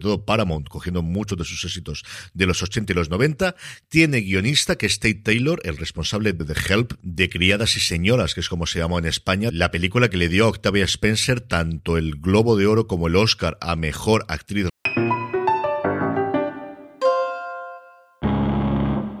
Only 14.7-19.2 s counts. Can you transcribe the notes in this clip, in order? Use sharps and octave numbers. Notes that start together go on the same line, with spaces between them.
D#7
A#2
B5
F#4
A5
D5
G1
A1
G4
D4
C5 F5
C#2 A2 G#3